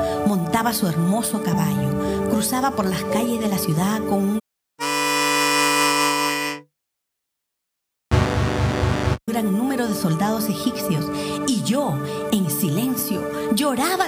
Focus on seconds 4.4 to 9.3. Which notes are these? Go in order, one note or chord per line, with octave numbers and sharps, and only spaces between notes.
D3 B4
D2 G2 B2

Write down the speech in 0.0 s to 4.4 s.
montaba su hermoso caballo, cruzaba por las calles de la ciudad con un